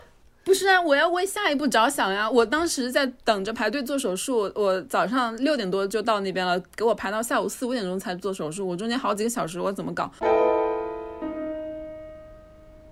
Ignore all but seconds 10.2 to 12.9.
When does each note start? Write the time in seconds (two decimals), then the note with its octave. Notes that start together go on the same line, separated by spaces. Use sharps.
10.21 E4 F4 A4 B4 D#5 G5
11.22 D#4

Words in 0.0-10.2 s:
不是啊，我要为下一步着想呀。我当时在等着排队做手术，我早上六点多就到那边了，给我排到下午四五点钟才做手术。我中间好几个小时，我怎么搞？